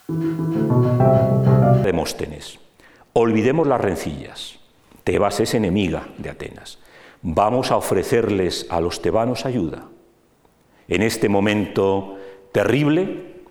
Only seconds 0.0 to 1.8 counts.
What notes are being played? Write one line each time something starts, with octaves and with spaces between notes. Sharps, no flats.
E3
E3
E3
D2
B2
B2
C2 E5 G5
C2
C2
C2
B2 D5 F5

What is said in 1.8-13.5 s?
Demóstenes? Olvidemos las rencillas. Tebas es enemiga de Atenas. Vamos a ofrecerles a los tebanos ayuda. En este momento terrible